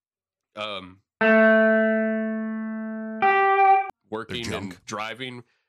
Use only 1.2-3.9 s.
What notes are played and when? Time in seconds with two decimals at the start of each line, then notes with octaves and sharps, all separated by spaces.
1.21 A3
3.22 G4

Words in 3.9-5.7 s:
working and driving